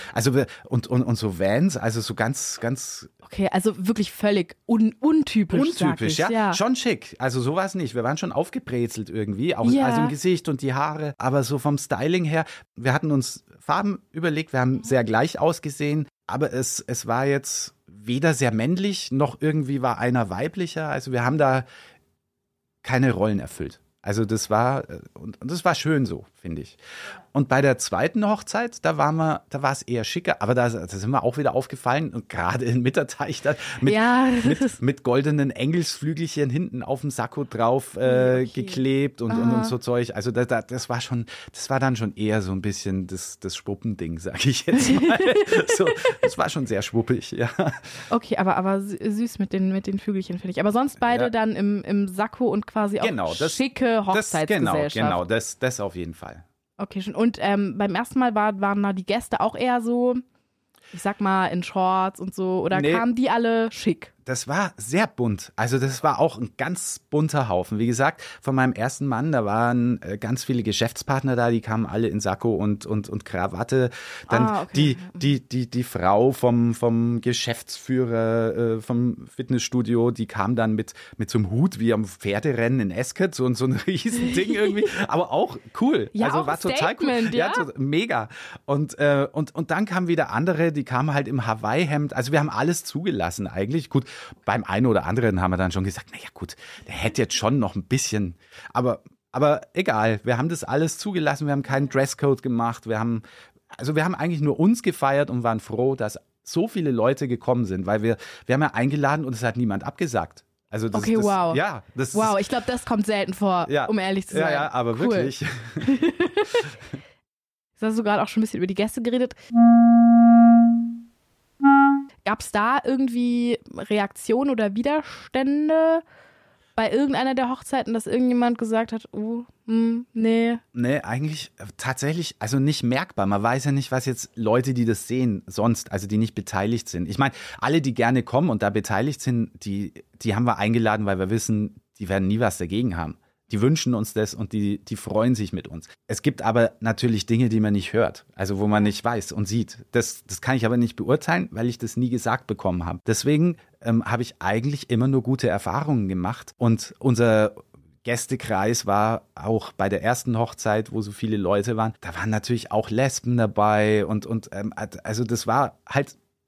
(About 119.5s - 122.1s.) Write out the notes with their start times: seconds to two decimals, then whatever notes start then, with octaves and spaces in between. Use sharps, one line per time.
119.52 A#3
121.63 C#4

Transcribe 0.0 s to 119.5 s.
Also wir, und, und, und so Vans, also so ganz, ganz. Okay, also wirklich völlig un untypisch. Untypisch, ich, ja. ja. Schon schick. Also sowas nicht. Wir waren schon aufgebrezelt irgendwie, auch Ja. also im Gesicht und die Haare. Aber so vom Styling her, wir hatten uns Farben überlegt, wir haben sehr gleich ausgesehen, aber es, es war jetzt weder sehr männlich, noch irgendwie war einer weiblicher. Also wir haben da keine Rollen erfüllt. Also das war äh, und, und das war schön so, finde ich. Und bei der zweiten Hochzeit, da waren wir, da war es eher schicker, aber da, da sind wir auch wieder aufgefallen und gerade in Mitterteich da mit, Ja, mit, mit goldenen Engelsflügelchen hinten auf dem Sakko drauf äh, Okay. geklebt und, und, und so Zeug. Also da, da, das war schon, das war dann schon eher so ein bisschen das, das Schwuppending, sag ich jetzt mal. so, das war schon sehr schwuppig, ja. Okay, aber, aber sü- süß mit den, mit den Flügelchen, finde ich. Aber sonst beide Ja. dann im, im Sakko und quasi auch Genau, das- schicke Das, genau, Hochzeitsgesellschaft. genau, das, das auf jeden Fall. Okay, schon. Und ähm, beim ersten Mal war, waren da die Gäste auch eher so, ich sag mal, in Shorts und so, oder Nee. kamen die alle schick? Das war sehr bunt. Also das war auch ein ganz bunter Haufen. Wie gesagt, von meinem ersten Mann, da waren äh, ganz viele Geschäftspartner da, die kamen alle in Sakko und, und, und Krawatte. Dann Ah, okay. die, die, die, die Frau vom, vom Geschäftsführer äh, vom Fitnessstudio, die kam dann mit, mit so einem Hut wie am Pferderennen in Esket, so, so ein Riesending irgendwie. Aber auch cool. Ja, also war ein total cool. Statement, ja. to- mega. Und, äh, und, und dann kamen wieder andere, die kamen halt im Hawaii-Hemd. Also wir haben alles zugelassen eigentlich. Gut, beim einen oder anderen haben wir dann schon gesagt, naja gut, der hätte jetzt schon noch ein bisschen, aber, aber egal, wir haben das alles zugelassen, wir haben keinen Dresscode gemacht, wir haben, also wir haben eigentlich nur uns gefeiert und waren froh, dass so viele Leute gekommen sind, weil wir, wir haben ja eingeladen und es hat niemand abgesagt. Also das, Okay, das, wow. Ja, das Wow, ist, ich glaube, das kommt selten vor, ja, um ehrlich zu sein. Ja, ja, aber Cool. wirklich. Jetzt hast du gerade auch schon ein bisschen über die Gäste geredet.